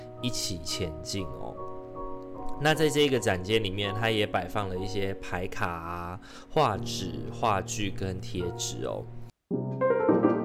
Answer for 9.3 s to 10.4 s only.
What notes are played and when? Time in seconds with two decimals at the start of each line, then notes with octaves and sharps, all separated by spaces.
9.51 C3 G3
9.81 C5
9.90 A#4
10.00 A4
10.08 A#2 D#4 G4
10.12 G3
10.23 D#4 G4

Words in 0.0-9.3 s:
一起前进哦。那在这个展间里面，它也摆放了一些牌卡啊、画纸、画具跟贴纸哦。